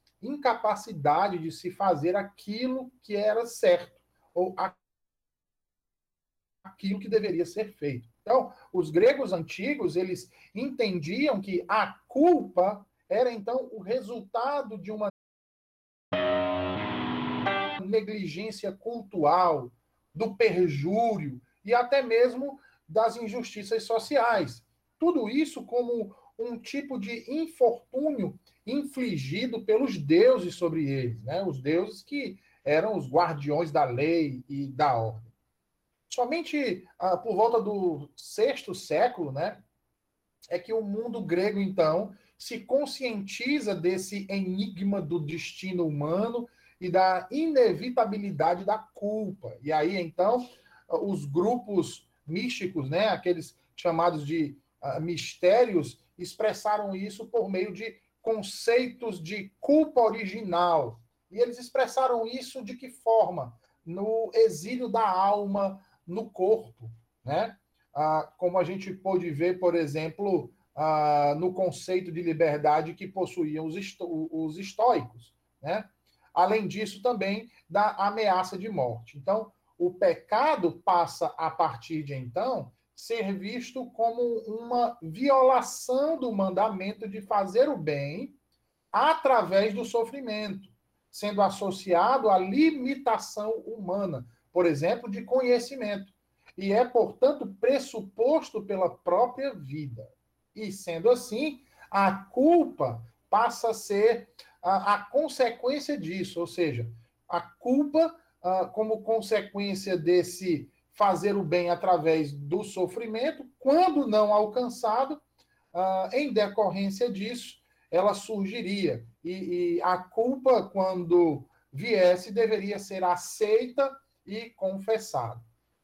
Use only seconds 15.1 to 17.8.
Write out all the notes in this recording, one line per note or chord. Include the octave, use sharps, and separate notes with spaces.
F#2 D#5
G#2 B2
G3 D4 G4